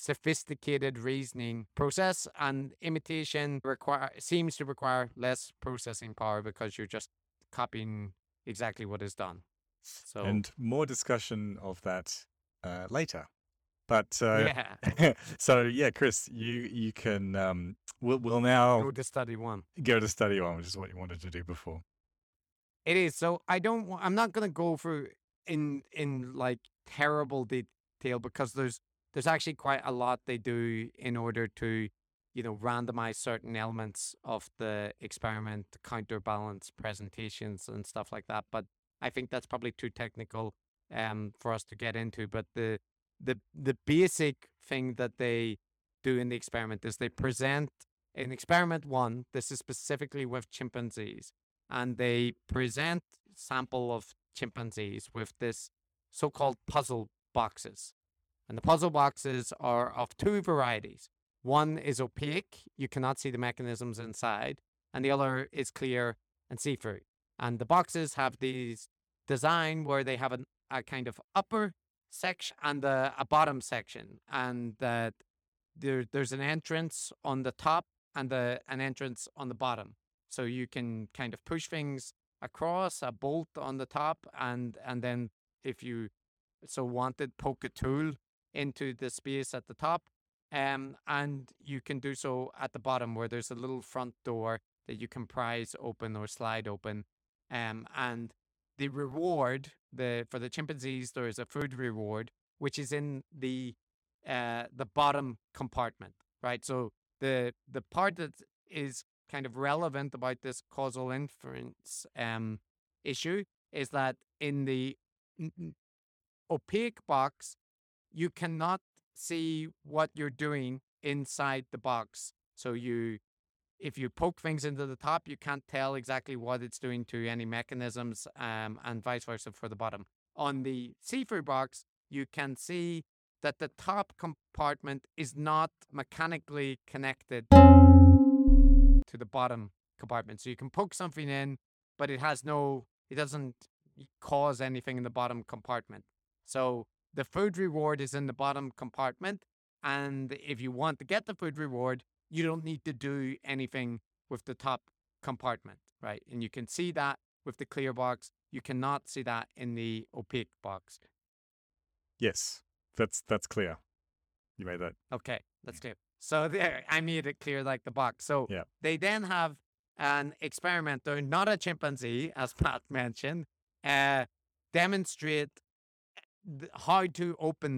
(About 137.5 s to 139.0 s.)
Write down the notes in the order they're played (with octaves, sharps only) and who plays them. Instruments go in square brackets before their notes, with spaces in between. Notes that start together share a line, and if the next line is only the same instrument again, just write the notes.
[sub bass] F2 [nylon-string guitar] C4 C#4
[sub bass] D1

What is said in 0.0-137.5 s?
sophisticated reasoning process, and imitation require seems to require less processing power because you're just copying exactly what is done. So and more discussion of that uh, later. But uh, yeah, so yeah, Chris, you you can um, we'll we'll now go to study one. go to study one, which is what you wanted to do before. It is. So I don't. I'm not going to go through in in like terrible detail because there's there's actually quite a lot they do in order to you know randomize certain elements of the experiment, counterbalance presentations and stuff like that. But I think that's probably too technical um for us to get into. But the the the basic thing that they do in the experiment is they present in experiment one. This is specifically with chimpanzees and they present sample of chimpanzees with this so-called puzzle boxes. And the puzzle boxes are of two varieties. One is opaque, you cannot see the mechanisms inside, and the other is clear and see-through. And the boxes have these design where they have an, a kind of upper section and a, a bottom section, and that there, there's an entrance on the top and the, an entrance on the bottom. So you can kind of push things across a bolt on the top and and then if you so wanted poke a tool into the space at the top um and you can do so at the bottom where there's a little front door that you can prise open or slide open um and the reward the for the chimpanzees there is a food reward which is in the uh the bottom compartment right so the the part that is kind of relevant about this causal inference um, issue is that in the opaque box, you cannot see what you're doing inside the box. So you, if you poke things into the top, you can't tell exactly what it's doing to any mechanisms, um, and vice versa for the bottom. On the see-through box, you can see that the top compartment is not mechanically connected